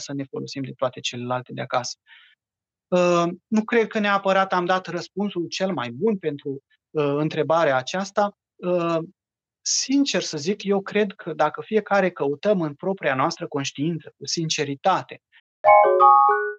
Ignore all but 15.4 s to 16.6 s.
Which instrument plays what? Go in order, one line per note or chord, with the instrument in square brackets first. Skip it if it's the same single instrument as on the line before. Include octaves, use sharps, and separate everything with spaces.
[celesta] D#5 F5 G5 G#5 C6 C#7
F#4 G#4 C#5
G#5 C#6 D#6
G#4 F#6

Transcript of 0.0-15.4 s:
să ne folosim de toate celelalte de acasă. Uh, nu cred că neapărat am dat răspunsul cel mai bun pentru uh, întrebarea aceasta, Uh, sincer să zic, eu cred că dacă fiecare căutăm în propria noastră conștiință, cu sinceritate,